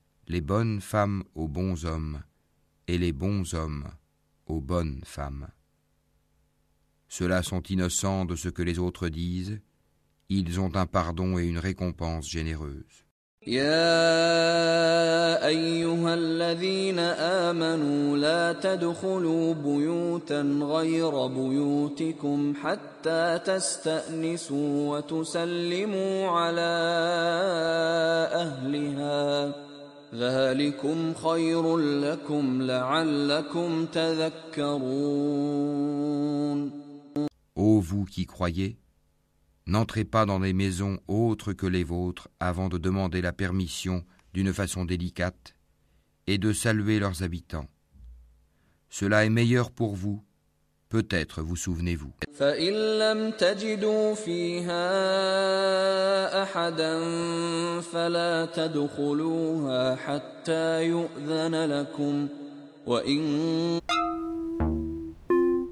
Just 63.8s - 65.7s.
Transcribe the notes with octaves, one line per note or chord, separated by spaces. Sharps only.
E4 F5 D#6 E6
D#2
C4 F4